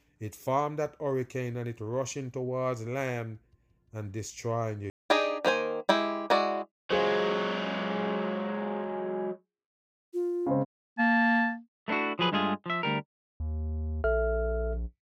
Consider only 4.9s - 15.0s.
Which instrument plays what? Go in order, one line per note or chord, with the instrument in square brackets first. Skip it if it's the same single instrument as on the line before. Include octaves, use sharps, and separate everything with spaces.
[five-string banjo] D4 D#4 G4 G#4 D#5
D#3 A#3 C5 G#5
G#3 E4 G4
G#3 E4 F#4 D5
[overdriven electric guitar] F#3 G#3 [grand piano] F4 G#4 C5
[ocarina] F4
[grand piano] C#3 G#3 C4
[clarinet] A#3 [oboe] A5
[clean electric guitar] A3 B3 D4 E4 F#4
F3 F#3 G#4 B4
G2 G#3 A3 F4 G#4
F3 E5
D2 G3 A#4
[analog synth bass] D#2
[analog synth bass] A#1 [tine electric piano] A4 E5 F6